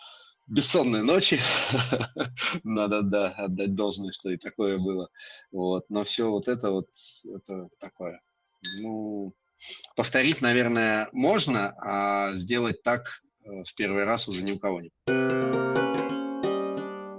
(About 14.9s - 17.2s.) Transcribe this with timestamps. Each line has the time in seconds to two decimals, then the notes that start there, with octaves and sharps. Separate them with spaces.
15.07 C3 B4
15.30 C5
15.41 A#3
15.53 A#4
15.75 C#4 B4
15.94 C5 C#5
16.09 C#4
16.43 G3 D#5
16.77 D4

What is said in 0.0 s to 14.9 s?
бессонные ночи, надо, да, отдать должное, что и такое было, вот, но все вот это вот, это такое, ну, повторить, наверное, можно, а сделать так э, в первый раз уже ни у кого не